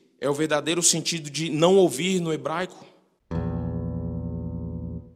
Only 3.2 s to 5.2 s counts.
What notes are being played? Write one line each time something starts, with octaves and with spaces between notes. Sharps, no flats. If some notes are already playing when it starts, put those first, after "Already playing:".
A#1 E2